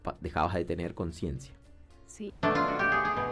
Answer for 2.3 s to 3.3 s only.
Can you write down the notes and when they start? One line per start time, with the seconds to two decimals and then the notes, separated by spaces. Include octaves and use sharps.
2.43 B2 F#3 A3 D4
2.55 F4
2.68 F#4
2.79 G4
2.92 G#4
3.05 G#4
3.17 B2